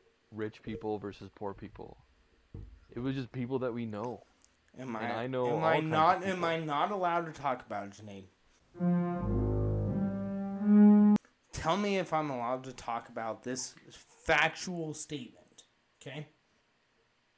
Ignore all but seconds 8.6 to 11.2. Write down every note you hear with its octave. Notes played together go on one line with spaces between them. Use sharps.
F3
G#1
G3
G#3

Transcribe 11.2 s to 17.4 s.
Tell me if I'm allowed to talk about this factual statement. Okay?